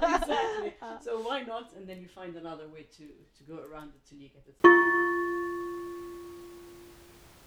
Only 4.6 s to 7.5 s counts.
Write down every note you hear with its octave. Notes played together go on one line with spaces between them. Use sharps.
F4 C#6 A6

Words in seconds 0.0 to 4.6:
exactly. So why not? And then you find another way to, to go around it till you get it